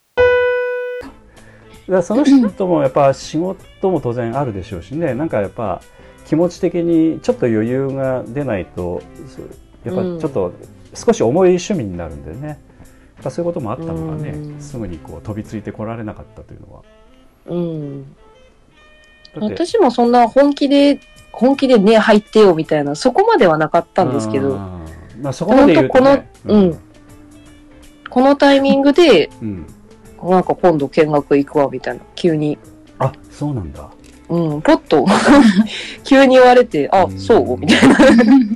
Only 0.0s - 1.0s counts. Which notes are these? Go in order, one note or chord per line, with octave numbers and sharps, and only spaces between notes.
B4